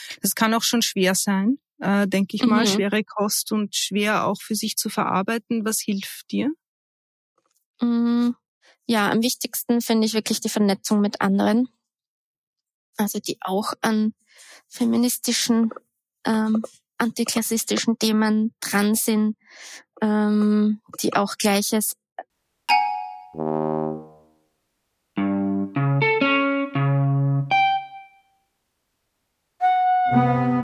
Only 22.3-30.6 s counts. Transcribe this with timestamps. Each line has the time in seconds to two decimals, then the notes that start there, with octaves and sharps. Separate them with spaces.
22.69 F#5 G#5 A#5
23.35 D#2
25.18 G2
25.76 C#3
26.02 A4
26.21 C#4
26.75 C#3
27.51 G5
29.61 F#5
30.10 C3 B3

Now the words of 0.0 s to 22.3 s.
das kann auch schon schwer sein, äh, denke ich mhm. mal, schwere Kost und schwer auch für sich zu verarbeiten. Was hilft dir? Mm, ja, am wichtigsten finde ich wirklich die Vernetzung mit anderen. Also die auch an feministischen, ähm, antiklassistischen Themen dran sind, ähm, die auch Gleiches